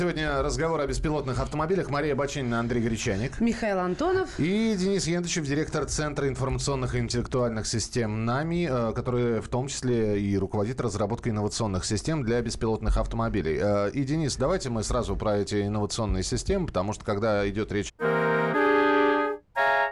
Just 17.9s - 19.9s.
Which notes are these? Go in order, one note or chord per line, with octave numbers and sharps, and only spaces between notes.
C3 E3 A#3 C4 D#4 A#4
D4 G4 G#4
G#4 C#5 E5 F5 G#5 A#5